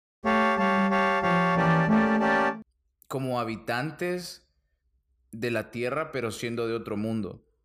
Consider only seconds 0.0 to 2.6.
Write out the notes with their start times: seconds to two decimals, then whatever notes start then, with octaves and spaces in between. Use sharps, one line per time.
0.25 A3 G4 C#5 F5 A5
0.57 G3 G4 C#5 F5 A5
0.90 G4 C#5 F5 A5
1.22 F3 G4 C#5 F5 A5
1.55 E3 A#3 C#4 G4 D5 A5
1.87 A3 A#3 C#4 G4 D5 A5
2.19 A#3 C#4 G4 D5 A5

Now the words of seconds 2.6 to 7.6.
como habitantes de la tierra, pero siendo de otro mundo.